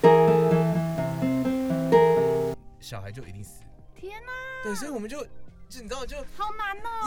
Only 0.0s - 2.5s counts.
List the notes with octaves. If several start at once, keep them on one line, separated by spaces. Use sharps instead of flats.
E3 G#4 A#4
A3
E3
E3
C3
C4
C4
E3
A3 G#4 A#4
C3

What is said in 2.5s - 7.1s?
小孩就一定死。天哪、对，所以我们就就你知道就好难哦。